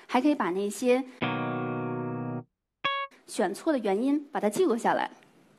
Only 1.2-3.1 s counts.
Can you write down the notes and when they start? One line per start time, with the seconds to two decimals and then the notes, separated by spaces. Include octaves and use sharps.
1.22 B2 D#3 F#3 A#3
2.85 C#5